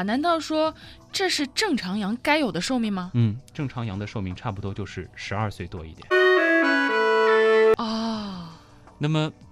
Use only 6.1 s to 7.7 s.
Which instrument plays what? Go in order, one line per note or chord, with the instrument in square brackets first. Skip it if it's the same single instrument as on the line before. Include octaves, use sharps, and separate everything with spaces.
[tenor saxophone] F#4 [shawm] D#5
[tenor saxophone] E4 [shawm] C#5
[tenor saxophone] C#4 [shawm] B4
[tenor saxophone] A3 [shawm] B4
[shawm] A4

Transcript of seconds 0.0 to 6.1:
难道说这是正常羊该有的寿命吗？嗯，正常羊的寿命差不多就是十二岁多一点。